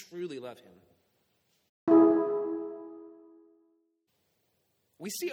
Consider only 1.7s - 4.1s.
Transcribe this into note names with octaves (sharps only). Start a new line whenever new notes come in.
E4 G#4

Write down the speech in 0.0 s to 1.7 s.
truly love him.